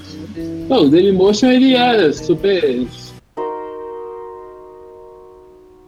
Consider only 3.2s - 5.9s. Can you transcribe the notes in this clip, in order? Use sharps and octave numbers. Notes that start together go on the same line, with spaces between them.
D#4 F#4 A#4 C5